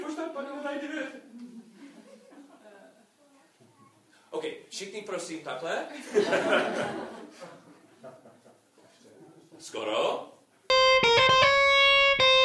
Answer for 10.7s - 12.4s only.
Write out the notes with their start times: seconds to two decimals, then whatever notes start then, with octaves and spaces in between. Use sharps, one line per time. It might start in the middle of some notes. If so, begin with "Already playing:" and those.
Already playing: C5
11.04 A#4
11.17 C5
11.29 C5
11.42 C#5
12.20 C5